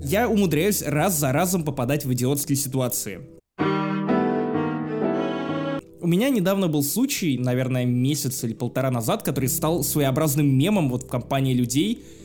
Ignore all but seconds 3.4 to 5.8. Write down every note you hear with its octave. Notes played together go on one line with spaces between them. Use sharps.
D#3 G3
G3 A3 B3 E4 A4
D#3 A#3
A3
G3 B3 E4 A4
C#4
D#3